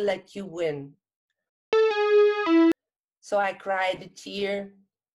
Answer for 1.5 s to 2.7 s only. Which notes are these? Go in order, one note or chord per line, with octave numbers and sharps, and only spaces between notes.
A4
G#4
E4